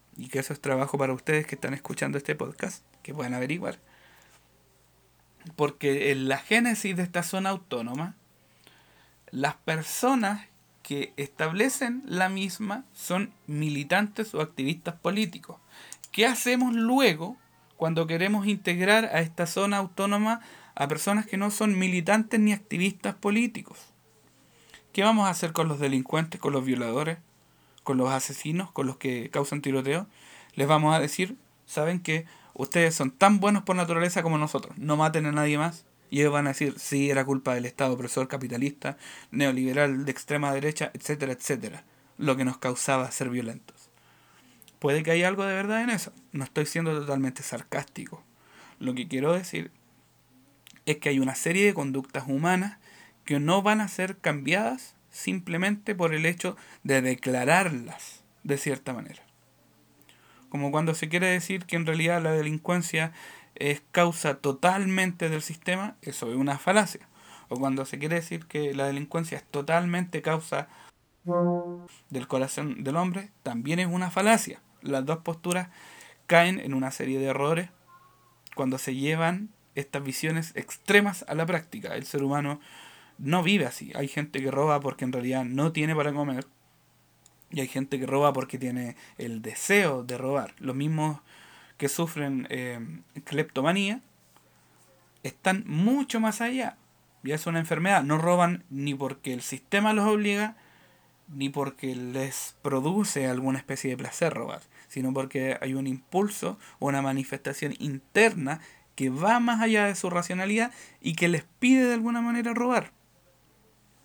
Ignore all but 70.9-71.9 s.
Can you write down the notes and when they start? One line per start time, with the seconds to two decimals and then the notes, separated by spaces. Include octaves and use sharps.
71.26 F3